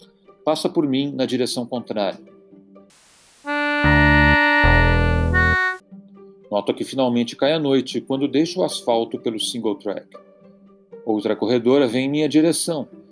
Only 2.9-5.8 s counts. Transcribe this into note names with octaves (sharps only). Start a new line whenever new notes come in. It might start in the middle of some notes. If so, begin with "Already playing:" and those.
D4
D2 A#5
E1
F#4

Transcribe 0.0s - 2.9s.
passa por mim na direção contrária.